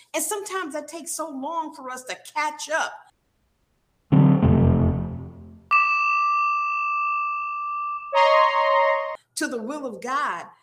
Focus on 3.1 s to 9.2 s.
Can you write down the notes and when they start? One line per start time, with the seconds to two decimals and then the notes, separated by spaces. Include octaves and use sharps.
4.12 D3 F#3 C4
4.42 E1 F2 C3 A3
5.71 D6 E7
8.12 C#5 D#5 A#5 C6 C#6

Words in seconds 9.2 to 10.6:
to the will of God